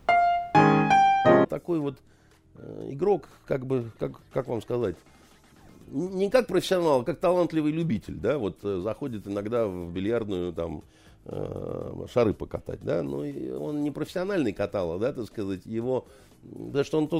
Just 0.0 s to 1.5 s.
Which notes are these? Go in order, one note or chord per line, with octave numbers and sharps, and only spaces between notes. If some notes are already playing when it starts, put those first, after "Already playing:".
F5
D#3 G#3 C#4 G#5
G5
C3 F3 G#3 C#4 D#5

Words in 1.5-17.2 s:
такой вот э, игрок, как бы, как, как вам сказать, не как профессионал, а как талантливый любитель, да, вот заходит иногда в бильярдную там шары покатать, да, но он не профессиональный катала, да, так сказать, его да, что он то